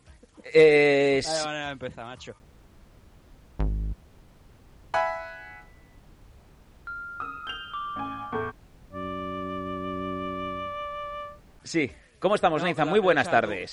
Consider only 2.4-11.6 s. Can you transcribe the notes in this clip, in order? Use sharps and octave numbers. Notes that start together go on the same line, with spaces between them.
G#1
E5 F#5 G#5 B5
F6
D#6 E6
G6 F7 G7
D6
A1 G#5
E2 A2 A3 C#6 G6
F#2 D5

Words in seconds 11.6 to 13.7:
sí, ¿cómo estamos, No, Nathan? Muy buenas tú- tardes.